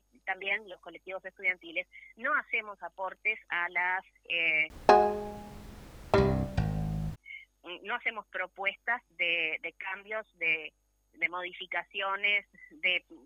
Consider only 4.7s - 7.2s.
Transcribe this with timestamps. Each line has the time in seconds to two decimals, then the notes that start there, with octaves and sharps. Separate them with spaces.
4.89 G#3 F#4 G#4
6.14 C2 G2 G3
6.57 G#1